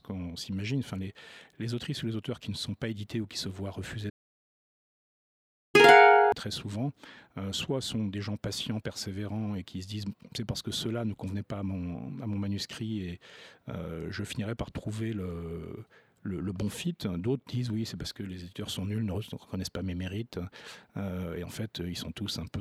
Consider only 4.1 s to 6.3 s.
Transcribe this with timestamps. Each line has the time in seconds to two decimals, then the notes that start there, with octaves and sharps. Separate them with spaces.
5.75 G#4
5.80 A#4
5.84 F5
5.88 F#5